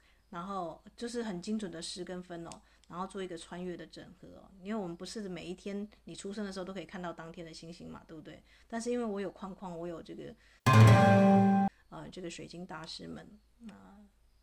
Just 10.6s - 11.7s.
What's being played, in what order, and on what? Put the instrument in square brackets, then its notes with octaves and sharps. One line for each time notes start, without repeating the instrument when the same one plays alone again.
[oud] C3
A2
F2
G3